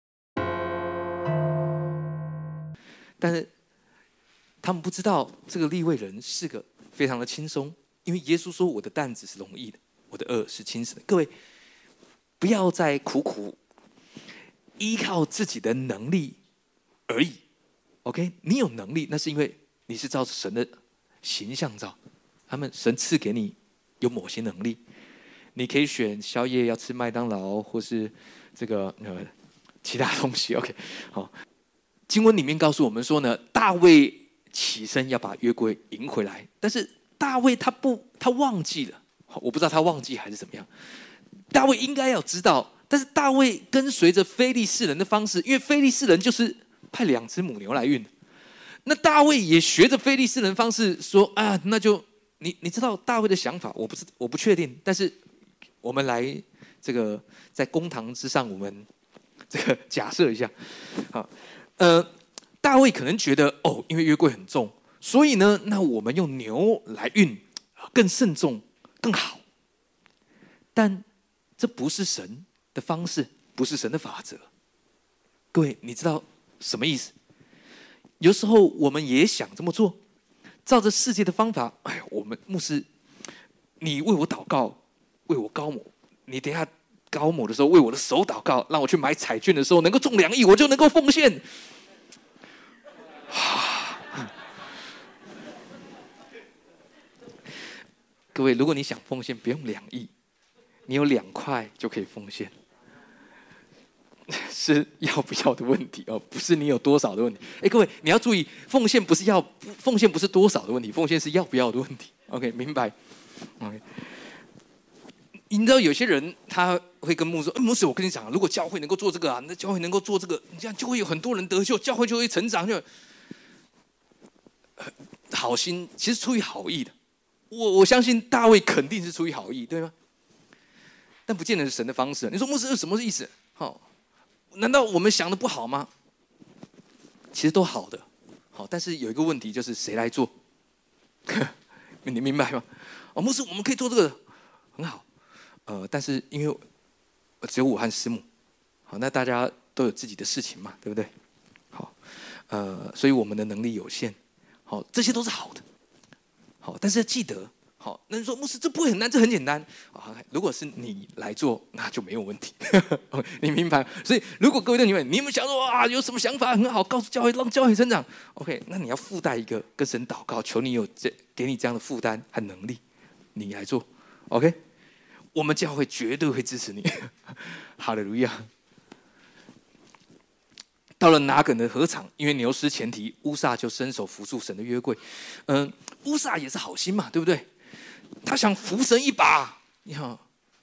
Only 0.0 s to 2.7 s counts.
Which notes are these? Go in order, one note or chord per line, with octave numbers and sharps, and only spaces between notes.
F#1 F3
D#3 E5 B5